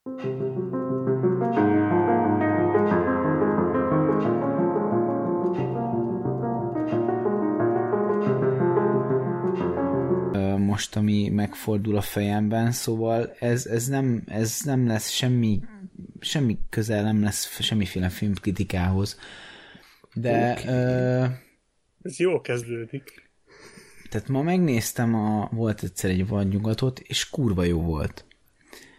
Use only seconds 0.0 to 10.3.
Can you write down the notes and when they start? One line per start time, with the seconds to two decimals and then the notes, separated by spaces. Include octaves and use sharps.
0.06 C4
0.24 C3
0.40 C3
0.56 F#3
0.73 C4
0.90 C3
1.07 C3
1.23 F#3
1.41 A#3
1.57 G#2
1.74 D#4
1.91 F3
2.08 A#3
2.24 G#2
2.41 D#4
2.58 F3
2.74 G#3
2.91 F2
3.07 C4
3.24 D#3
3.41 G#3
3.58 F2
3.74 C4
3.91 D#3
4.08 G#3
4.25 A#2
4.42 C#4
4.58 F3
4.75 G#3
4.92 A#2
5.08 C#4
5.25 F3
5.42 F#3
5.58 C2
5.75 A#3
5.92 A#2
6.09 F#3
6.25 C2
6.43 A#3
6.59 A#2
6.75 D#4
6.92 A#2
7.08 F#4
7.25 G#3
7.42 D#4
7.60 A#2
7.76 F#4
7.92 G#3
8.09 G#3
8.26 C3
8.42 C3
8.60 F3
8.77 G#3
8.93 C3
9.10 C3
9.26 F3
9.44 F#3
9.60 F2
9.77 C#4
9.93 C3
10.09 F#3